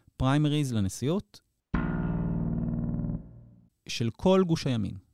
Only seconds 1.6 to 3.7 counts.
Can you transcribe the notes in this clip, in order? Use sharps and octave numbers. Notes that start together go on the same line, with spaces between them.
D#1 A#1